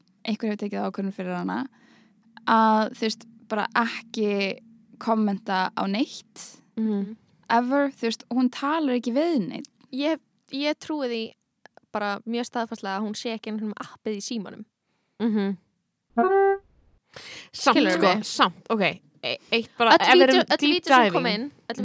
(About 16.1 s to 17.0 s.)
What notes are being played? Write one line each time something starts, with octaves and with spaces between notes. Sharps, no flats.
A#3
F#4
G4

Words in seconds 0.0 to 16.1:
einhver hefur tekið ákveðin fyrir hana, að þú veist, bara ekki kommenta á neitt, mhm ever, þú veist, hún talar ekki við neitt. ég, ég trúi því bara mjög staðfastlega að hún sé ekki einhvern appið í símanum. Mhm.